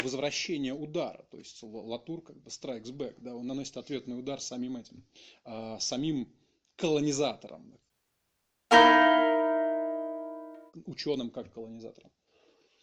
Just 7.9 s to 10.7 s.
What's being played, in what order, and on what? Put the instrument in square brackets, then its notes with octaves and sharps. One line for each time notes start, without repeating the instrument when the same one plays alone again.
[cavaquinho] D#4 E4 A#4 F5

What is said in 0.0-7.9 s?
возвращение удара. То есть Латур как бы strikes back, да, он наносит ответный удар самим этим, а, самим колонизаторам,